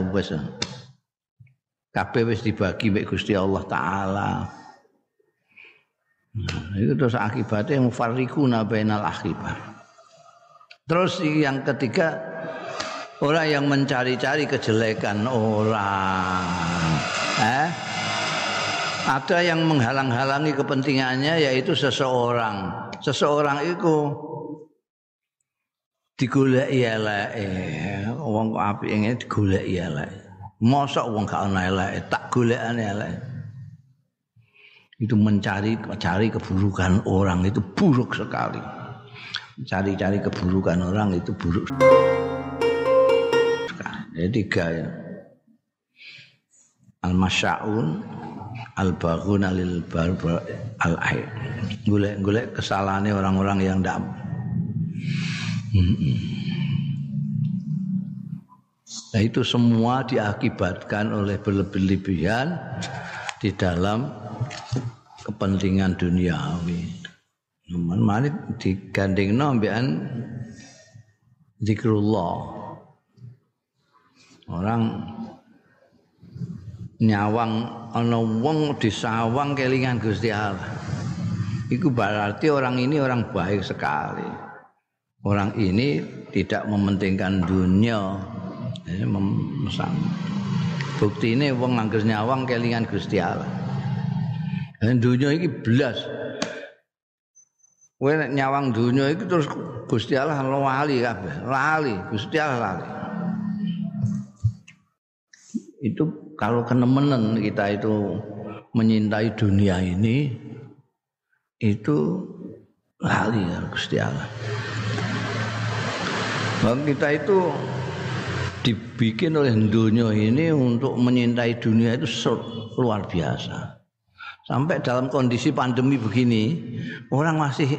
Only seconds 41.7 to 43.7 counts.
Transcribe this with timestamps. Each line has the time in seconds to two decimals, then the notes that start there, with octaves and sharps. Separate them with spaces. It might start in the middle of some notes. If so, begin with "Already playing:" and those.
Already playing: F2 C#3
41.81 C5
41.91 A#4
42.61 A#4
42.86 C5
43.09 A#4
43.33 A#4